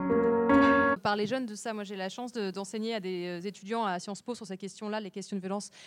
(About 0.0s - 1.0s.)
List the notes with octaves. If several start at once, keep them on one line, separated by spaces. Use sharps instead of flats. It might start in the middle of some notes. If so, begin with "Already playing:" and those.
Already playing: F#3 C#4
A#3
C#4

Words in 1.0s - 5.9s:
par les jeunes de ça. Moi j'ai la chance de- d'enseigner à des étudiants à Sciences Po sur ces questions-là, les questions de violence